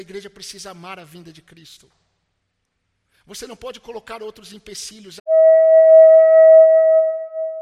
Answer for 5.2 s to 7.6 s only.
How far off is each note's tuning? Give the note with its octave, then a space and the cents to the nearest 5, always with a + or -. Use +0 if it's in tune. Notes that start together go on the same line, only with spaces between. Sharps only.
E5 -45